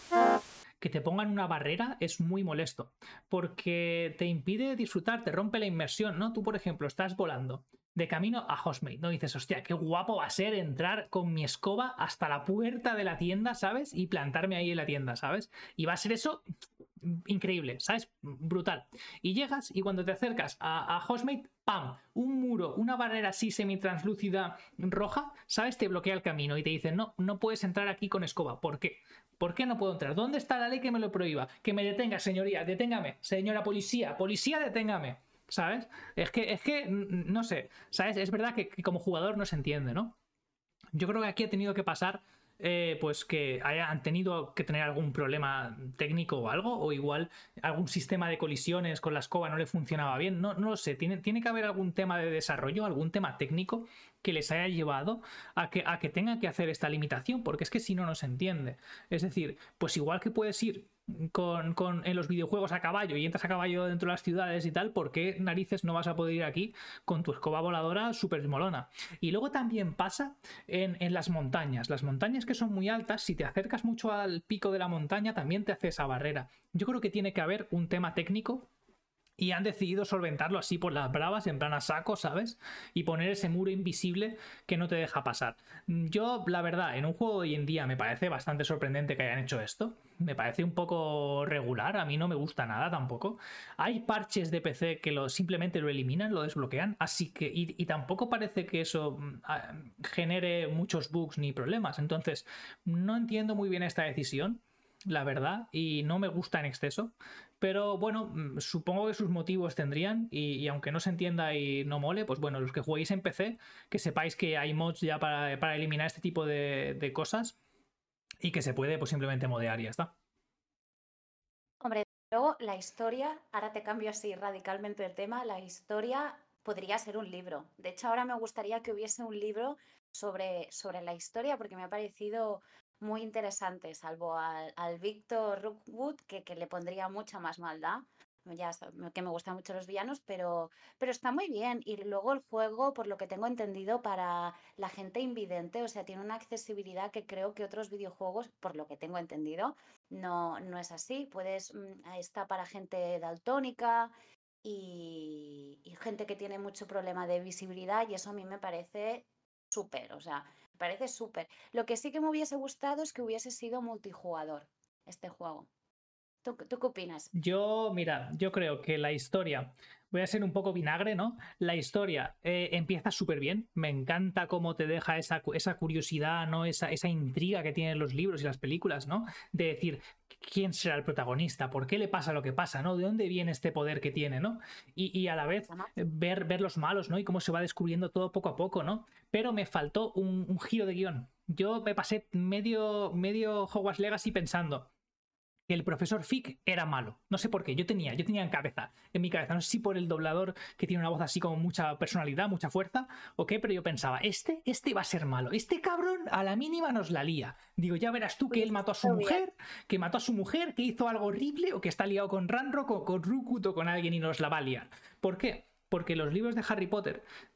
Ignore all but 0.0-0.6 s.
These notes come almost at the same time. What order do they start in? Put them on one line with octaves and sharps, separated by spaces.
F4 A#3 C4 G#3